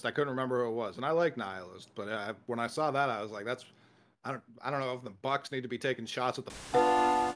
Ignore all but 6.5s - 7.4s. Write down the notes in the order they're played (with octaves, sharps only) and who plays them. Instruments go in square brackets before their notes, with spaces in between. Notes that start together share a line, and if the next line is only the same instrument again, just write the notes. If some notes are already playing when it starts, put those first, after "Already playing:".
[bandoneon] B3 [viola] D4 F4 [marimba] B4 F#5 [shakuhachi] A5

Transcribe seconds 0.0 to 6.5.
I couldn't remember who it was, and I like nihilist, but I, when I saw that, I was like, "That's I don't I don't know if the Bucks need to be taking shots at the